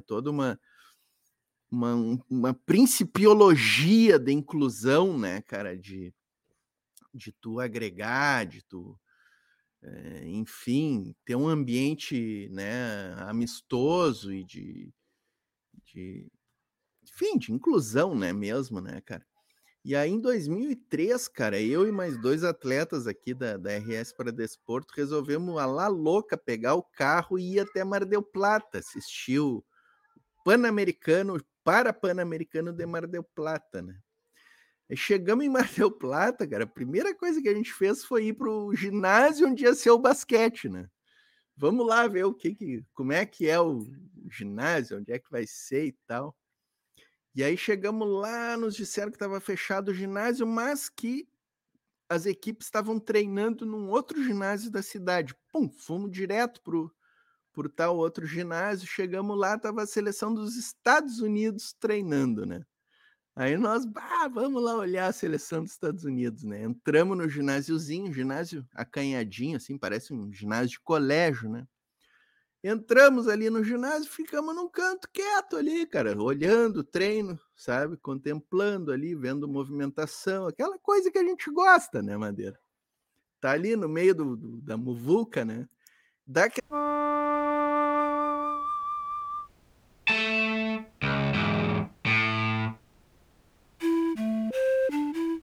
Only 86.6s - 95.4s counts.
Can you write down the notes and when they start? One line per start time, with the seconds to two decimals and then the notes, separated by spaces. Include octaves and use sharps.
86.73 D4 D6
90.08 A3 A5
91.03 C#2
91.34 E2 G#2
92.06 A2
93.82 E4
94.17 A3
94.52 C5
94.91 D4
95.14 E4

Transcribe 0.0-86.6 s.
toda uma, uma, uma principiologia da inclusão, né, cara, de, de tu agregar, de tu, enfim, ter um ambiente, né, amistoso e de, de, enfim, de inclusão, né, mesmo, né, cara. E aí, em 2003, cara, eu e mais dois atletas aqui da, da RS para Desporto resolvemos, a lá louca, pegar o carro e ir até Mar del Plata, assistir o Pan-Americano, para Pan-Americano de Mar del Plata, né? E chegamos em Mar del Plata, cara, a primeira coisa que a gente fez foi ir para o ginásio onde ia ser o basquete, né? Vamos lá ver o que, que como é que é o ginásio, onde é que vai ser e tal. E aí chegamos lá, nos disseram que estava fechado o ginásio, mas que as equipes estavam treinando num outro ginásio da cidade. Pum, fomos direto pro por tal outro ginásio, chegamos lá, estava a seleção dos Estados Unidos treinando, né? Aí nós, bah, vamos lá olhar a seleção dos Estados Unidos, né? Entramos no ginásiozinho, ginásio acanhadinho, assim, parece um ginásio de colégio, né? Entramos ali no ginásio, ficamos num canto quieto ali, cara, olhando o treino, sabe? Contemplando ali, vendo movimentação, aquela coisa que a gente gosta, né, Madeira? Tá ali no meio do, do da muvuca, né? Daqui